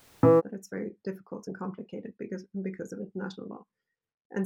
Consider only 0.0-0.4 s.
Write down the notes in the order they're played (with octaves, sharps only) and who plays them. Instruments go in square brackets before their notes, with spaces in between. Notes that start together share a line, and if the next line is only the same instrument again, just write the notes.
[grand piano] E3